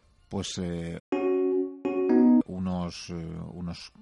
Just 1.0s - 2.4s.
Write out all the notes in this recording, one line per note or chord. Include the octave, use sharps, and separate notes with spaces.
C#4 F#4
C#4 F#4
B3 D#4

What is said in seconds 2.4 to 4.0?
unos eh, unos